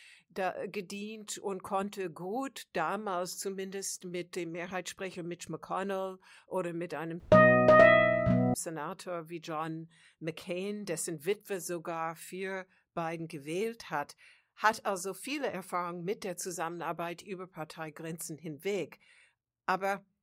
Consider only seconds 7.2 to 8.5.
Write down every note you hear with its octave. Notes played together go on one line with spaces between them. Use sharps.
B2 F#3 B3 D#5
D#5
E5
B2 F#3 B3